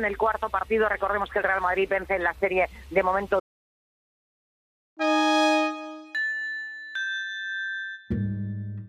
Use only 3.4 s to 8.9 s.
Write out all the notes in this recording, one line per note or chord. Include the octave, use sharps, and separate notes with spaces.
D#4 D#5 G#5
A6
G6
G#2 G3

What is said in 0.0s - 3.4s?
En el cuarto partido, recordemos que el Real Madrid vence en la serie de momento